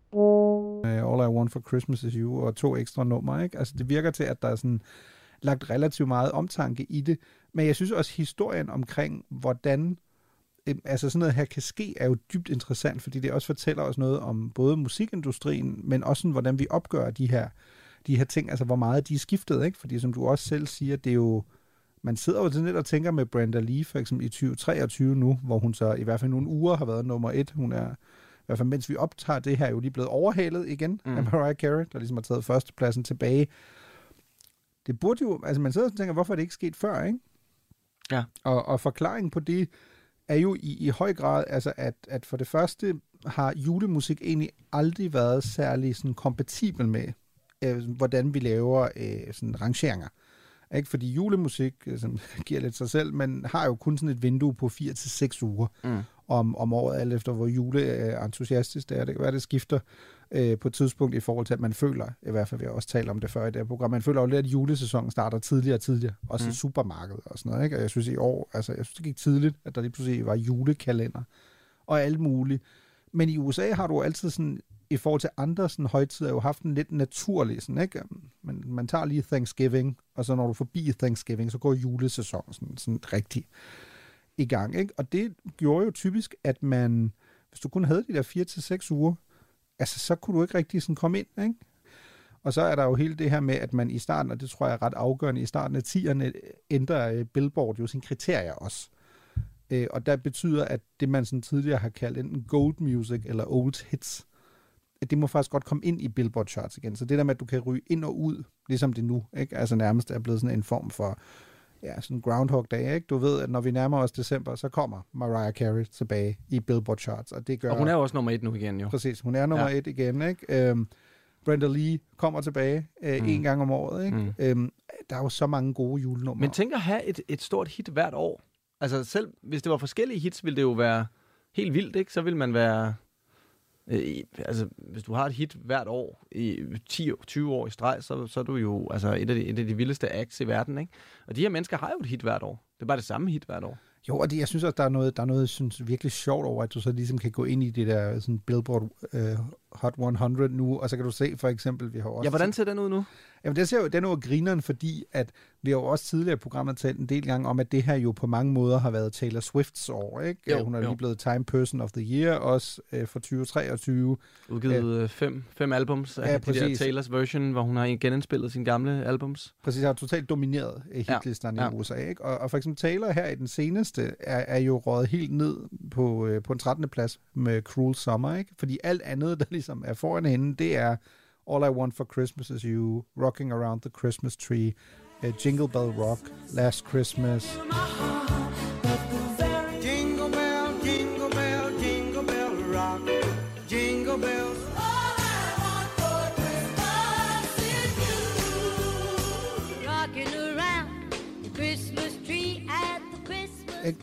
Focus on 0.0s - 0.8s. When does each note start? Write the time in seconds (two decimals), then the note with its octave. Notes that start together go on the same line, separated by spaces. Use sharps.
0.15 G#3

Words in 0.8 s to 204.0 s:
uh, All I Want for Christmas is You og to ekstra numre. Ikke? Altså, det virker til, at der er sådan lagt relativt meget omtanke i det. Men jeg synes også, historien omkring, hvordan altså sådan noget her kan ske, er jo dybt interessant, fordi det også fortæller os noget om både musikindustrien, men også sådan, hvordan vi opgør de her, de her ting, altså hvor meget de er skiftet, ikke? Fordi som du også selv siger, det er jo, man sidder jo sådan lidt og tænker med Brenda Lee for eksempel i 2023 nu, hvor hun så i hvert fald nogle uger har været nummer et. Hun er, i hvert fald mens vi optager det her, er jo lige blevet overhalet igen mm. af Mariah Carey, der ligesom har taget førstepladsen tilbage. Det burde jo, altså man sidder og tænker, hvorfor er det ikke sket før, ikke? Ja. Og, og forklaringen på det er jo i, i høj grad, altså at, at for det første har julemusik egentlig aldrig været særlig sådan kompatibel med, øh, hvordan vi laver øh, sådan rangeringer. Ikke? Fordi julemusik, øh, som giver lidt sig selv, men har jo kun sådan et vindue på 4 til seks uger mm om, om året, alt efter hvor jule er entusiastisk det er. Det kan være, det skifter øh, på et tidspunkt i forhold til, at man føler, i hvert fald vi har også talt om det før i det her program, man føler jo lidt, at julesæsonen starter tidligere og tidligere, også mm. i supermarkedet og sådan noget. Ikke? Og jeg synes i år, altså jeg synes det gik tidligt, at der lige pludselig var julekalender og alt muligt. Men i USA har du altid sådan i forhold til andre sådan, højtider jo haft en lidt naturlig, sådan, ikke? Man, man tager lige Thanksgiving, og så når du forbi Thanksgiving, så går julesæsonen sådan, sådan rigtig i gang. Ikke? Og det gjorde jo typisk, at man, hvis du kun havde de der 4 til seks uger, altså så kunne du ikke rigtig sådan komme ind, ikke? Og så er der jo hele det her med, at man i starten, og det tror jeg er ret afgørende, i starten af 10'erne ændrer øh, Billboard jo sine kriterier også. Øh, og der betyder, at det man sådan tidligere har kaldt enten gold music eller old hits, at det må faktisk godt komme ind i Billboard charts igen. Så det der med, at du kan ryge ind og ud, ligesom det nu, ikke? altså nærmest er blevet sådan en form for ja, sådan Groundhog Day, ikke? Du ved, at når vi nærmer os december, så kommer Mariah Carey tilbage i Billboard charts, og det gør... Og hun er også nummer et nu igen, jo. Præcis, hun er nummer ja. et igen, ikke? Øhm, Brenda Lee kommer tilbage øh, mm. en gang om året, ikke? Mm. Øhm, der er jo så mange gode julenumre. Men tænk at have et, et stort hit hvert år. Altså selv hvis det var forskellige hits, ville det jo være helt vildt, ikke? Så ville man være Øh, altså, hvis du har et hit hvert år i 10-20 år i streg, så, så er du jo altså, et, af de, et af de vildeste acts i verden. Ikke? Og de her mennesker har jo et hit hvert år. Det er bare det samme hit hvert år. Jo, og det, jeg synes også, der er noget, der er noget synes, virkelig sjovt over, at du så ligesom kan gå ind i det der sådan Billboard øh, Hot 100 nu, og så kan du se for eksempel, vi har også... Ja, hvordan ser den ud nu? Jamen, den ser jo den ud grineren, fordi at vi har jo også tidligere i programmet talt en del gange om, at det her jo på mange måder har været Taylor Swifts år, ikke? Jo, Hun er jo. lige blevet Time Person of the Year, også uh, for 2023. Udgivet uh, fem, fem albums af ja, de der Taylors version, hvor hun har genindspillet sine gamle albums. Præcis, har totalt domineret hitlisterne ja, ja. i USA, ikke? Og, og for eksempel Taylor her i den seneste er, er jo røget helt ned på, uh, på en 13. plads med Cruel Summer, ikke? Fordi alt andet, der ligesom er foran hende, det er All I Want for Christmas is You, Rocking Around the Christmas Tree, uh, Jingle Bell Rock, Last Christmas. Jingle bell, jingle bell, jingle bell rock, jingle bells. Rocking around the Christmas tree at the Christmas Ikke?